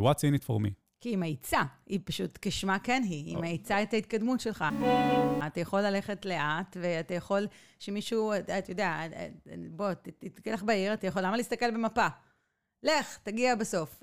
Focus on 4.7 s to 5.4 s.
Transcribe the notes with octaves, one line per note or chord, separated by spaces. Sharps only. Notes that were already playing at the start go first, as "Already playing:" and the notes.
Already playing: D3 A3 C#4
B3 B4